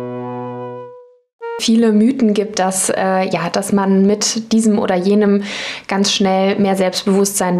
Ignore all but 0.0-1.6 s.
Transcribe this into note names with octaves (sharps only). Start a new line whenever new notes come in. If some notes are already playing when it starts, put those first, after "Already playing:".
Already playing: B2 B4
A#4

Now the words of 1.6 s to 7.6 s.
viele Mythen gibt, dass, äh, ja, dass man mit diesem oder jenem ganz schnell mehr Selbstbewusstsein